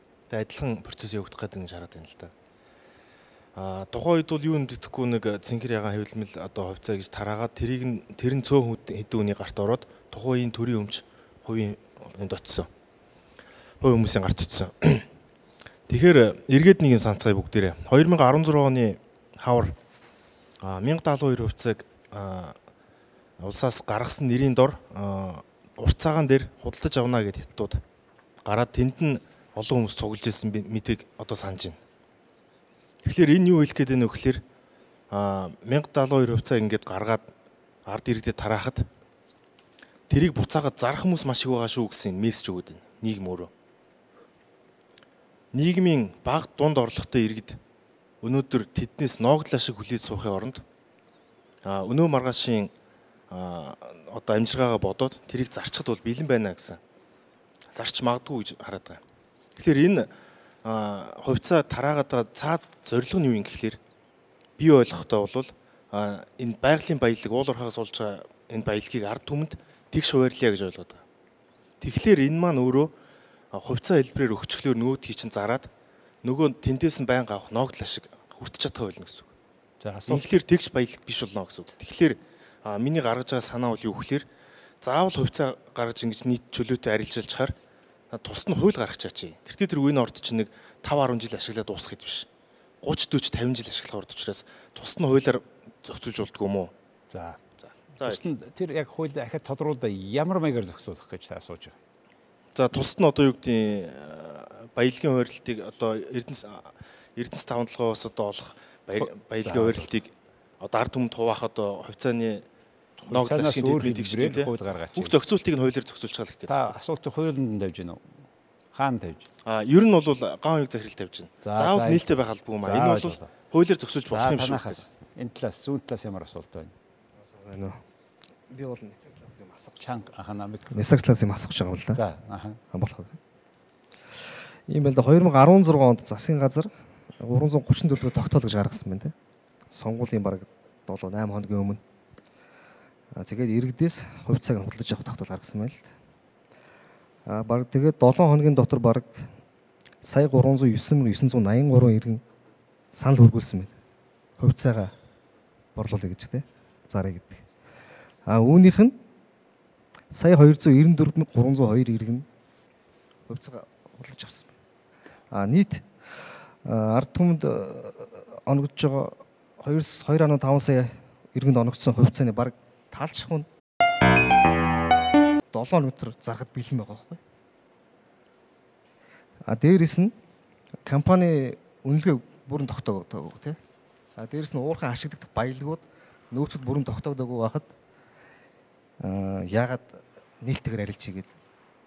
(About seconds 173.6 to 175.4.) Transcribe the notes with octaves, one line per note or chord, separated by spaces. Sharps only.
F5
B1
D#7
G5
E2
F#5
D4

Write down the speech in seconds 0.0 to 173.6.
адилхан процесс явагдах гэдэг нь шараад байна л да. А тухайн үед бол юу мэддэхгүй нэг цэнхэр ягаан хэвлэмэл одоо хувьцаа гэж тараагаад тэрийг нь тэр нь цөөн хэдэн үний гарт ороод тухайн төрийн өмч хувийн энд очсон. Хувийн хүмүүсийн гарт очсон. Тэгэхээр эргээд нэг юм санацгаая бүгдээрээ. 2016 оны хавар 1072 хувьцааг улсаас гаргасан нэрийн дор урт цагаан дээр худалдаж авна гэд хятадууд гараад тэнд нь олон хүмүүс цуглаж ирсэн мэдээг одоо санаж байна. Тэгэхээр энэ юу хэлэх гээд байна вэ гэхээр а 1072 хувьцаа ингээд гаргаад ард иргэдэд тараахад тэрийг буцаагаад зарах хүмүүс маш их байгаа шүү гэсэн мессеж өгöd байна. Нийгэм өөрөө. Нийгмийн баг дунд орлоготой иргэд өнөөдөр тэднээс ноогдлаа шиг хүлээж суухын оронд а өнөө маргаашийн одоо амжиргаагаа бодоод тэрийг зарчихад бол бэлэн байна гэсэн зарч магадгүй гэж хараад байгаа. Тэгэхээр энэ хувьцаа тараагаад байгаа цаад зорилго нь юу юм гэхэлэр би ойлгохдоо бол энэ байгалийн баялаг уулуурхаас олж байгаа энэ баялагийг ард түмэнд тэгш хуваарлаа гэж ойлгоод байгаа. Тэгэхээр энэ маань өөрөө хувьцаа хэлбэрээр өгчлөөр нөгөөдхий чинь зараад нөгөө тэндээс нь байнга авах ноогдлаа шиг хүртэж чадах байлна гэсэн үг. За асуулт. Тэгэхээр тэгш баялаг биш болно гэсэн үг. Тэгэхээр миний гаргаж байгаа санаа бол юу гэхээр заавал хувьцаа гаргаж ингэж нийт чөлөөтэй арилжуулж чахаар тус нь хууль гаргах чаач. Тэр тэр үеийн орд чинь нэг 5 10 жил ашиглаад дуусах хэд биш. 30 40 50 жил ашиглах орд учраас тус нь хуулиар зохицуулж болдгоо мó. За. За. Тус нь тэр яг хууль ахад тодруулда ямар маягаар зохицуулах гэж та асууж байгаа. За тус нь одоо юу гэдгийг баялагын хуваарлтыг одоо Эрдэнэс Эрдэнэс тавталгоос одоо олох баялагын хуваарлтыг одоо ард түмэнд хуваах одоо хувьцааны ногдлоос өөр хэлбэрээр хууль гаргаач. Бүх зохицуултыг нь хуулиар зохицуулчихлаа гэх гэдэг. Та асуултыг хуулинд тавьж гинөө. Хаана тавьж? А ер нь бол ган хийг захирал тавьж байна. Заавал нийлтэй байх албагүй маа. Энэ бол хуулиар зохицуулж болох юм шүү. Энэ талаас зүүн талаас ямар асуулт байна? Байна уу? Би бол нисаг талаас юм асуух. Чанга ахана мик. Нисаг талаас юм асууж байгаа юм л да. За аха. Болох. Ийм байл да 2016 онд засгийн газар 334 тогтоол гэж гаргасан байна те. Сонгуулийн бараг 7 8 хоногийн өмнө тэгээд иргэдээс хувьцааг нь худалдаж авах тогтоол гаргасан байна л да. Аа баг тэгээд 7 хоногийн дотор баг сая 309,983 иргэн санал хүргүүлсэн байна. Хувьцаагаа борлуулъя гэж те. Зарыг гэдэг. Аа үүнийх нь сая 294,302 иргэн хувьцаагаа худалдаж авсан байна. Аа нийт ард түмэнд оногдож байгаа 2.5 сая иргэнд оногдсон хувьцааны баг талших нь